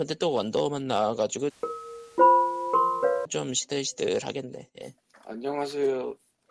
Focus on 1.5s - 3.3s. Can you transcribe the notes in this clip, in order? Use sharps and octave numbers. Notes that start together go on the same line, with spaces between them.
A#4
F4 C5 B5
A#4 C6 C#6
B4 C#5 F5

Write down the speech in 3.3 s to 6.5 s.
좀 시들시들 하겠네. 예. 안녕하세요